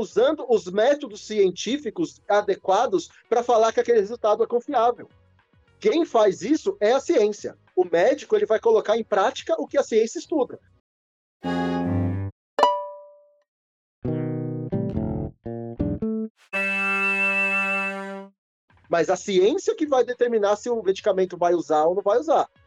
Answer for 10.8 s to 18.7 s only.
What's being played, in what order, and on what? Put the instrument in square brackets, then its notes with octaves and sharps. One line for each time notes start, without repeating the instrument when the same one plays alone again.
[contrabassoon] F2 [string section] F#4 G#4
[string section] G2
[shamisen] D5 B5
[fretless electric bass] B2 D#3
A2 C3 E3 G3
F1 D2 A2
A#2
B1 E2 G#2 D4
A3
[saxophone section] G3 [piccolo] E7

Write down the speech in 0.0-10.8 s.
usando os métodos científicos adequados para falar que aquele resultado é confiável. Quem faz isso é a ciência. O médico ele vai colocar em prática o que a ciência estuda.